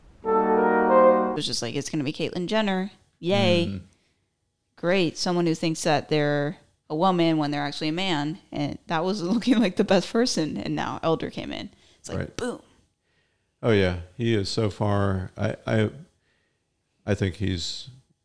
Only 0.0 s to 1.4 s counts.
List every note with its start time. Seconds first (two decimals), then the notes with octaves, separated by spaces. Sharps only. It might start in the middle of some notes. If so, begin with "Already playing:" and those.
0.24 G3 A#3 D#4 F#4 A4
0.56 A#4
0.88 C5